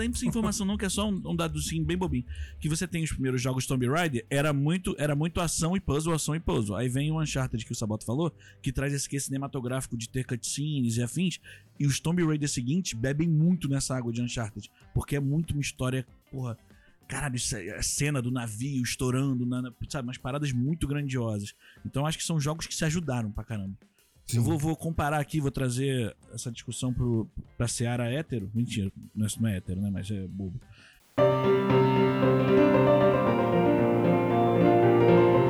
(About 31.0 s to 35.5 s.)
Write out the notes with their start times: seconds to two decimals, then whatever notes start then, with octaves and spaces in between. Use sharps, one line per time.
31.18 C3 D5
31.44 G3
31.70 C3
31.96 G3
32.22 C3 C5
32.39 C4
32.48 G3
32.57 D4
32.74 C3 C5
32.87 D5
33.01 G3 D5
33.14 C5
33.26 A#2 A#4
33.39 C5
33.52 F3 A#4
33.66 D4
33.78 A#2 C4
33.96 C4
34.04 F3
34.13 C4
34.30 A#2 A#3
34.47 C4
34.56 F3 D4
34.65 F4
34.82 A#2 G4
35.00 A#4
35.08 F3
35.17 C5
35.34 C3 C5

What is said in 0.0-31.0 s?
informação não, que é só um, um dado assim, bem bobinho. Que você tem os primeiros jogos Tomb Raider, era muito, era muito ação e puzzle, ação e puzzle. Aí vem o Uncharted que o Sabato falou, que traz esse que é cinematográfico de ter cutscenes e afins. E os Tomb Raider seguintes bebem muito nessa água de Uncharted. Porque é muito uma história, porra. Caralho, isso é a cena do navio estourando, na- sabe? Umas paradas muito grandiosas. Então acho que são jogos que se ajudaram pra caramba. Sim. Eu vou, vou comparar aqui, vou trazer essa discussão pro, pra Seara hétero. Mentira, não é, não é hétero, né? Mas é bobo.